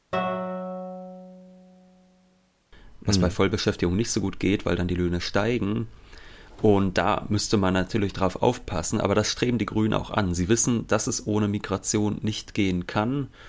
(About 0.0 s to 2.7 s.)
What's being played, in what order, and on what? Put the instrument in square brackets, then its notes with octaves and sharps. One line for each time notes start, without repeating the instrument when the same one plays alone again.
[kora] F#3 F#4 E5